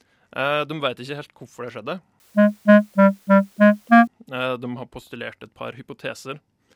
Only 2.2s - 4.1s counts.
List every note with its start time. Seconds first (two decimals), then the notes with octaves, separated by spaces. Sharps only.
2.37 G#3
2.67 G#3
2.98 G3
3.29 G3
3.60 G#3
3.91 A#3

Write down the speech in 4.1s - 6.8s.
Eh, de har postulert et par hypoteser.